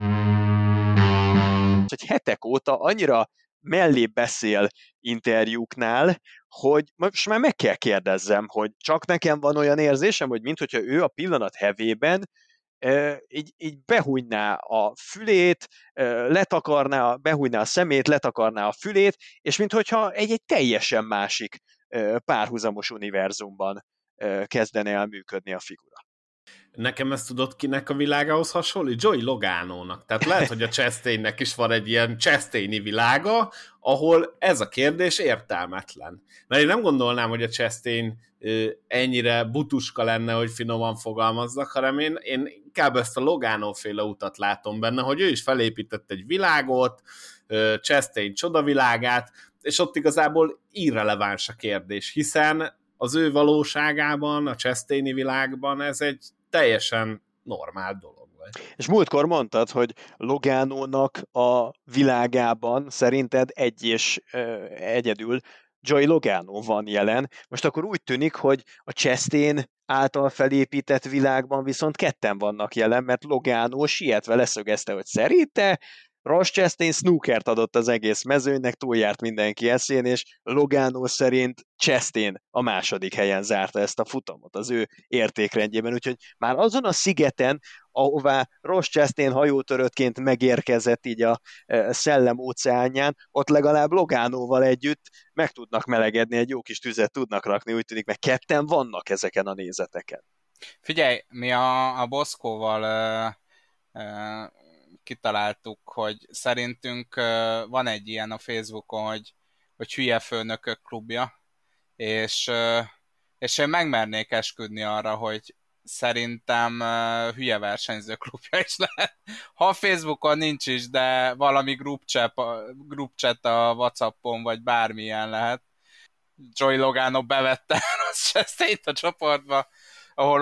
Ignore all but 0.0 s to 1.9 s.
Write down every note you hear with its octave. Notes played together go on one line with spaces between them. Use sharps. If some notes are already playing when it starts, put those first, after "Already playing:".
Already playing: G#2
G2
G2